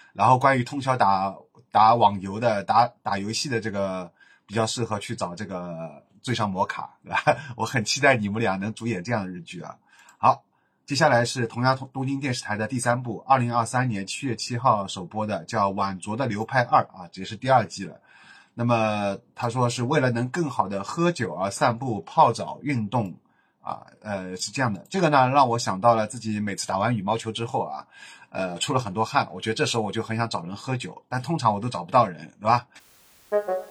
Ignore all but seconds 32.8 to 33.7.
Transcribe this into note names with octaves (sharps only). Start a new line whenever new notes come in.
G#3
F#3